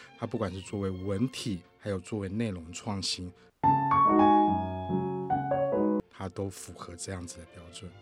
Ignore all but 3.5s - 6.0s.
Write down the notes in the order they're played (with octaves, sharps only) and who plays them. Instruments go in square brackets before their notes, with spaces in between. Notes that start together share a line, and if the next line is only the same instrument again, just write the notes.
[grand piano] C#3 [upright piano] A5
[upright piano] C#6
[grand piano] G#3 D#4 F#4
[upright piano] G#5
[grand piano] F#2
C#3 F#3
[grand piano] C#3 [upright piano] F#5
[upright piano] C#5
[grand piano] G#3 D#4 F#4 [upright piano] B4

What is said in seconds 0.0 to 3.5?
它不管是作为文体还有作为内容创新，